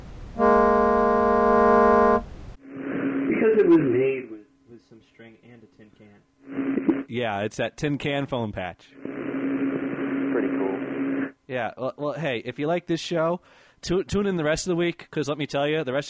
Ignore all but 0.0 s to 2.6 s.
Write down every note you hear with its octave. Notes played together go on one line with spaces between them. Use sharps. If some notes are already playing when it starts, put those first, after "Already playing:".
G#3 A#3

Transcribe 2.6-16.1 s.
Because it was made with, with some string and a tin can. Yeah, it's that tin can phone patch. pretty cool. Yeah. Well, well hey, if you like this show, tu- tune in the rest of the week because let me tell you, the rest